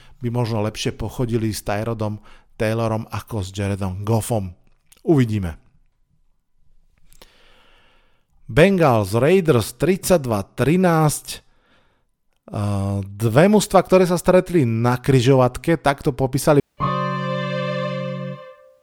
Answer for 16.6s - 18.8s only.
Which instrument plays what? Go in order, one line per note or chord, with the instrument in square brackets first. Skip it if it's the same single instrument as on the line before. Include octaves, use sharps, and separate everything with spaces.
[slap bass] C#3 F#3 [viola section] C5 D5 [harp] C6 C#6 D#6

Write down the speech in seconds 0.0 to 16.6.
by možno lepšie pochodili s Tyrodom Taylorom ako s Jaredom Goffom. Uvidíme. Bengals Raiders 32-13 Dve mužstva, ktoré sa stretli na kryžovatke, tak to popísali